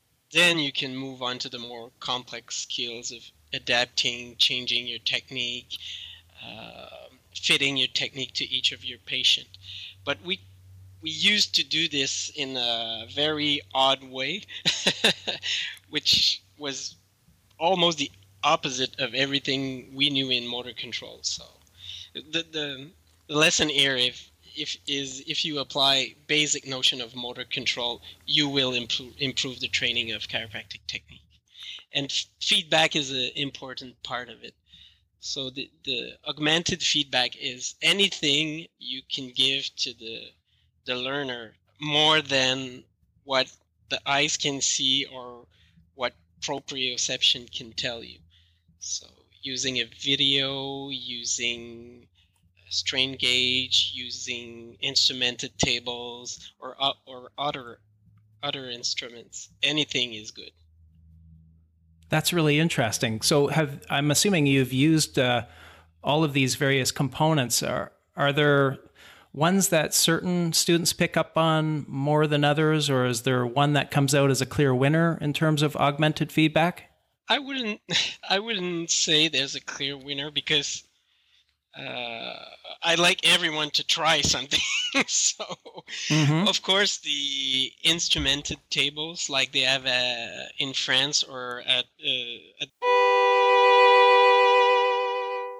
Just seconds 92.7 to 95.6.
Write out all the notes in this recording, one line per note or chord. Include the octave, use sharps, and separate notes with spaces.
G4 B4